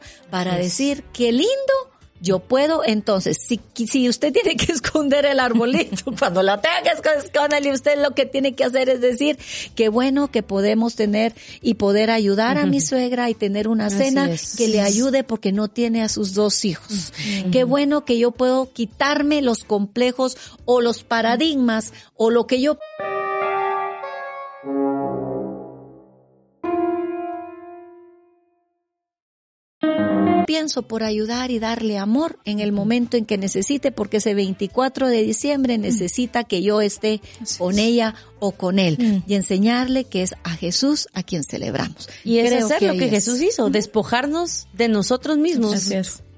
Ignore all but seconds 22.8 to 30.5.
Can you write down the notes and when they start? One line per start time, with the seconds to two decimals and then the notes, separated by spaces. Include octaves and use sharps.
22.81 D#5
23.00 G4 D5 D#5
23.42 F5 G#5 A5
24.03 C#5
24.64 C#3
25.01 C2
26.64 E4 F4
29.83 D#4
29.98 G#2
30.10 G2
30.27 F4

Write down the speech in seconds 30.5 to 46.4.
pienso por ayudar y darle amor en el momento en que necesite, porque ese 24 de diciembre necesita que yo esté con ella o con él y enseñarle que es a Jesús a quien celebramos. Y es Creo hacer lo que es. Jesús hizo, despojarnos de nosotros mismos. Así es.